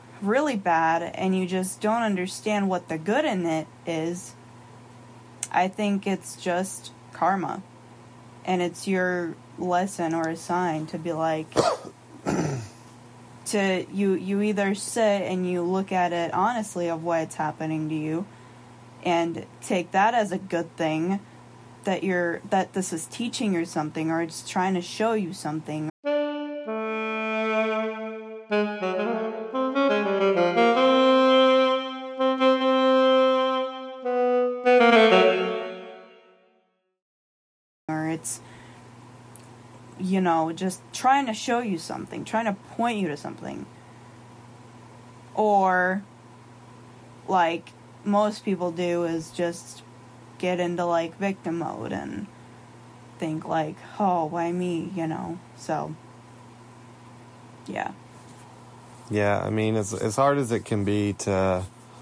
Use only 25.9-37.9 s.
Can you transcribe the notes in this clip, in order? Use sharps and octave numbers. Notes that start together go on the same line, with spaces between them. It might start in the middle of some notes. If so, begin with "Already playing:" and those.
D4
A3
G#3
F#3
G#3
A#3
A3
C4
C#4
G#3
G3
G3
F3
A#3
C4
C4
C4
C4
B3
B3
A#3
A#3
A3
F#3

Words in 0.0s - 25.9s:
really bad and you just don't understand what the good in it is, I think it's just karma. And it's your lesson or a sign to be like to you you either sit and you look at it honestly of what's happening to you and take that as a good thing that you're that this is teaching you something or it's trying to show you something